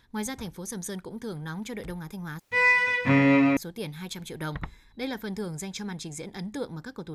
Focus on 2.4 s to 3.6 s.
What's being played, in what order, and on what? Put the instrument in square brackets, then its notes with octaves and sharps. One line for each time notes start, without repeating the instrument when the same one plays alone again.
[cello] B4
C#3